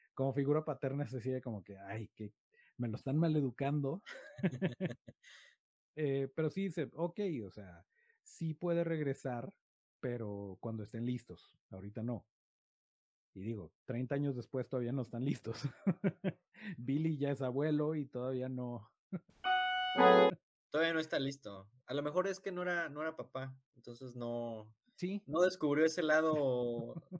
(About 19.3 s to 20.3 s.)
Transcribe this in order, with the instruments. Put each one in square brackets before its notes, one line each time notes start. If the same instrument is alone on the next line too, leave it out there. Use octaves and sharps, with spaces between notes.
[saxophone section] F#5 [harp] D#6
[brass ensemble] A2 F#3 G#4 [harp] C4 A4 B4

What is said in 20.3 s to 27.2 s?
todavía no está listo. A lo mejor es que no era, no era papá, entonces no, sí. no descubrió ese lado